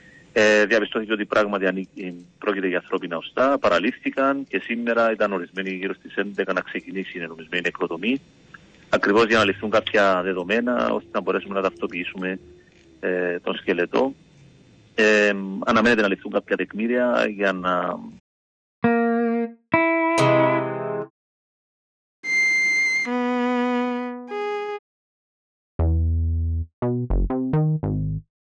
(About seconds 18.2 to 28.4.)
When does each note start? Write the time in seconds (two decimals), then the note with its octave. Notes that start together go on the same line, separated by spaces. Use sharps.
18.84 A#3
19.74 E4
20.18 C3 E3 G#3
22.27 C7
23.09 B3
24.30 G#4
25.79 E2
26.82 B2
27.10 F#1
27.30 C3
27.53 D#3
27.83 G#1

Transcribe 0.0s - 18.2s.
Ε, διαπιστώθηκε ότι πράγματι ανήκει, πρόκειται για ανθρώπινα οστά, παραλήφθηκαν και σήμερα ήταν ορισμένοι γύρω στις 11 να ξεκινήσει η ενομισμένη νεκροτομή. Ακριβώς για να ληφθούν κάποια δεδομένα ώστε να μπορέσουμε να ταυτοποιήσουμε ε, τον σκελετό. Ε, αναμένεται να ληφθούν κάποια τεκμήρια για να